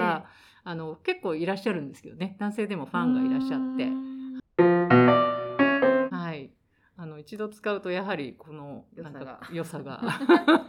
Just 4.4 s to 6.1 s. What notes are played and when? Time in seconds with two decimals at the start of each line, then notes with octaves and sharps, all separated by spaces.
4.59 F3
4.90 B2
5.08 D5
5.59 C#4
5.82 C4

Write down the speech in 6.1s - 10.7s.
はい。あの一度使うとやはりこの良さがなんか良さが。